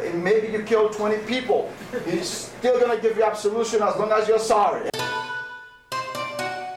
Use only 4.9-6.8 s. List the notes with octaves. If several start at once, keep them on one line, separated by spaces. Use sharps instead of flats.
A4
B4
C5
D5
F#4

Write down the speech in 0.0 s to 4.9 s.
Maybe you killed 20 people. He's still going to give you absolution as long as you're sorry.